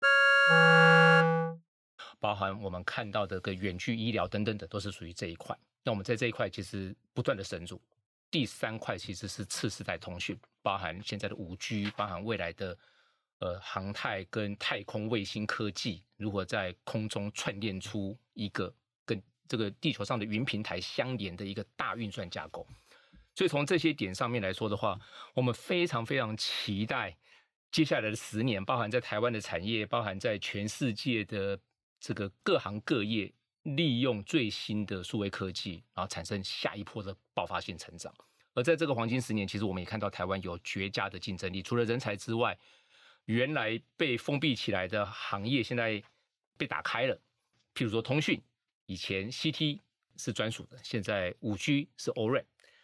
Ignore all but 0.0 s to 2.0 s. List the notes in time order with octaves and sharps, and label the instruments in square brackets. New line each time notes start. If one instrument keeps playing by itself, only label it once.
[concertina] C#5 F6
[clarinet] E3